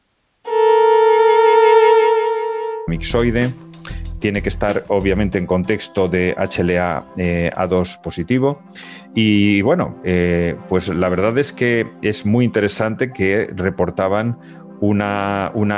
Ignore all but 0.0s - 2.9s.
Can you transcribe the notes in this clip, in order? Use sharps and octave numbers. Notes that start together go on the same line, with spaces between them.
A4 A#4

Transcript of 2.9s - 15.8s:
mixoide. Tiene que estar obviamente en contexto de HLA eh, A2 positivo. Y bueno, eh, pues la verdad es que es muy interesante que reportaban una, una